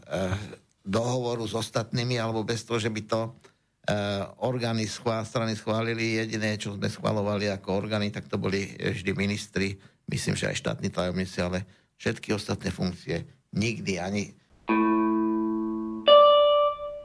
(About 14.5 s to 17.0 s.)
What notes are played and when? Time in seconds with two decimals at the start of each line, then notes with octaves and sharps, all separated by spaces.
14.69 A2
16.08 D5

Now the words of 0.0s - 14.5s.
dohovoru s ostatnými, alebo bez toho, že by to orgány schvál, strany schválili. Jediné, čo sme schválovali ako orgány, tak to boli vždy ministri, myslím, že aj štátni tajomníci, ale všetky ostatné funkcie. Nikdy ani